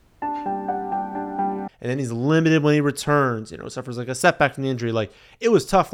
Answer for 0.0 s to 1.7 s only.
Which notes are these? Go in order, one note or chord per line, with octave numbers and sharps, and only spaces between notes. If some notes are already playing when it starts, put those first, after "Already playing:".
D4 A5
G3 G5
G4 F#5
G3 G5
D4 A5
G3 G5